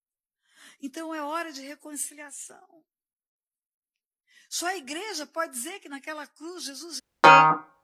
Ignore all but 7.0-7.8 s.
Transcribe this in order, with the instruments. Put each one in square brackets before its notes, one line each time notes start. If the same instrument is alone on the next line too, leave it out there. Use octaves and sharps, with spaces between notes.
[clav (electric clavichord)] D#3 [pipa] C#4